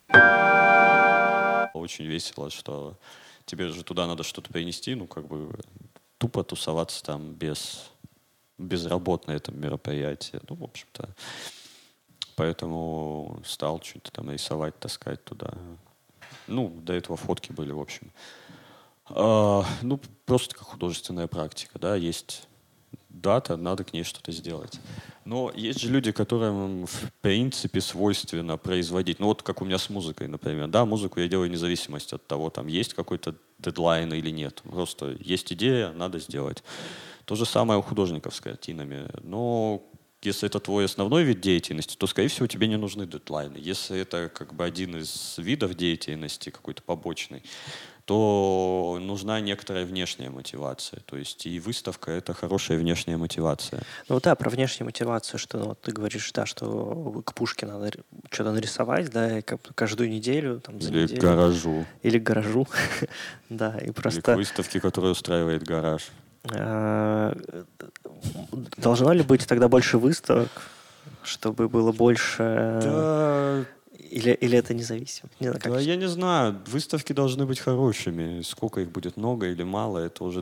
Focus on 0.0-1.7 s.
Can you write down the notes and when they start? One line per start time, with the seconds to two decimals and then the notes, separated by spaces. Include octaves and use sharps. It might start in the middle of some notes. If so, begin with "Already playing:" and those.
0.14 G3 A#3 F5 G5 G6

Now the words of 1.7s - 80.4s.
очень весело, что тебе же туда надо что-то принести, ну, как бы тупо тусоваться там без, безработно этом мероприятии. Ну, в общем-то, поэтому стал что-то там рисовать, таскать туда. Ну, до этого фотки были, в общем. А, ну, просто как художественная практика, да, есть дата, надо к ней что-то сделать. Но есть же люди, которым в принципе свойственно производить. Ну вот как у меня с музыкой, например. Да, музыку я делаю вне от того, там есть какой-то дедлайн или нет. Просто есть идея, надо сделать. То же самое у художников с картинами. Но если это твой основной вид деятельности, то, скорее всего, тебе не нужны дедлайны. Если это как бы один из видов деятельности, какой-то побочный, то нужна некоторая внешняя мотивация. То есть и выставка— это хорошая внешняя мотивация. Ну да, про внешнюю мотивацию, что ну, вот ты говоришь, да, что к пушке надо что-то нарисовать, да, и как- каждую неделю, там, за Или неделю. к гаражу. Или к гаражу. да, и Или к просто... выставке, которая устраивает гараж. А, Должно ли быть тогда больше выставок, чтобы было больше... Да, Или, или это независимо? Не знаю, как да, я не знаю. Выставки должны быть хорошими. Сколько их будет много или мало, это уже